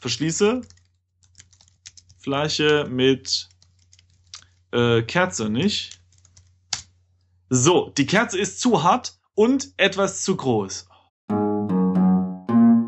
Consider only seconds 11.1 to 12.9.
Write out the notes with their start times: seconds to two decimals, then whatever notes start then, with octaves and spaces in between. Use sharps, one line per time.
11.30 G#2
11.69 F#2
11.95 F#2
12.49 A#2